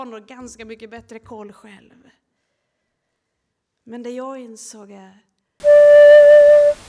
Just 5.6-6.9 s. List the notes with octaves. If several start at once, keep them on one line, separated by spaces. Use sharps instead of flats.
D5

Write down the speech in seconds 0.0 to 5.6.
nog ganska mycket bättre koll själv. Men det jag insåg är,